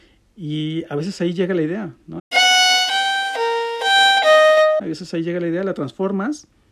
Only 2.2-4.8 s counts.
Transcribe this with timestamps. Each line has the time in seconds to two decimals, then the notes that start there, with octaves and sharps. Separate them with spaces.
2.33 F#5
2.91 G5
3.37 A#4
3.83 G5
4.24 D#5